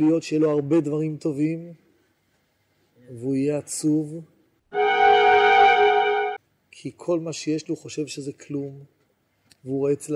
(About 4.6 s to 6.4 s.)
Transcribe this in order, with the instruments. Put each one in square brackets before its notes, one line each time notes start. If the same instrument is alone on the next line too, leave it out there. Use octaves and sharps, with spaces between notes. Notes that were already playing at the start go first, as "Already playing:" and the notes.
[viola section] G#4 A#4 F#5 G5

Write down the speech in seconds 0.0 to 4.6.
להיות שיהיה לו הרבה דברים טובים, והוא יהיה עצוב,